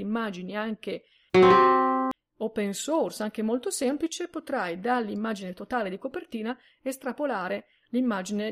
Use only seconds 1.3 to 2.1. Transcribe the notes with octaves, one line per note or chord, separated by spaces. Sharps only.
F#3
C4
G4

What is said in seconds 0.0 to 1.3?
immagini anche